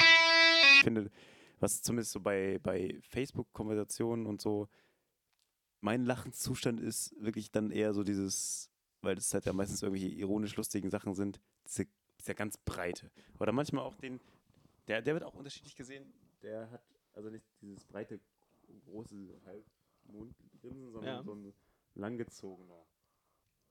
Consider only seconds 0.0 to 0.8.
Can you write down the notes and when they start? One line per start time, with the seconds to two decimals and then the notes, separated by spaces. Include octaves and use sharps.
0.01 E4
0.63 C#4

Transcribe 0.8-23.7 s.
finde, was zumindest so bei, bei Facebook-Konversationen und so, mein Lachenszustand ist wirklich dann eher so dieses, weil das halt ja meistens irgendwelche ironisch lustigen Sachen sind, diese, dieser ganz breite. Oder manchmal auch den, der, der wird auch unterschiedlich gesehen, der hat also nicht dieses breite, große Halbmondgrinsen, sondern Ja. so ein langgezogener.